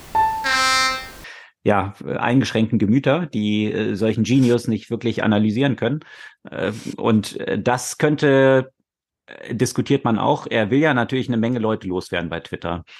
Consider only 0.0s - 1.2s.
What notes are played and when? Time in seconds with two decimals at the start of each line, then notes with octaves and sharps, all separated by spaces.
0.15 A5
0.45 C4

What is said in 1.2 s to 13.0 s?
ja, eingeschränkten Gemüter, die äh, solchen Genius nicht wirklich analysieren können. Äh, und äh, das könnte äh, diskutiert man auch. Er will ja natürlich eine Menge Leute loswerden bei Twitter.